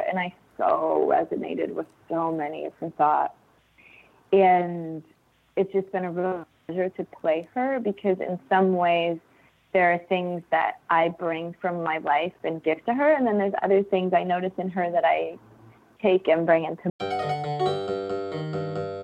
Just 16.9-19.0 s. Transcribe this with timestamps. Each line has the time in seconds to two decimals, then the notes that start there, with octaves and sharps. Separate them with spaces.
17.00 G2 G5
17.11 F#5
17.19 D3 D#5
17.29 F#5
17.44 D3
17.60 F#4
17.66 G2 G4
17.88 G2
18.10 G2
18.32 D#3
18.53 G2
18.76 G2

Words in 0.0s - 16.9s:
and I so resonated with so many of her thoughts. And it's just been a real pleasure to play her because, in some ways, there are things that I bring from my life and give to her, and then there's other things I notice in her that I take and bring into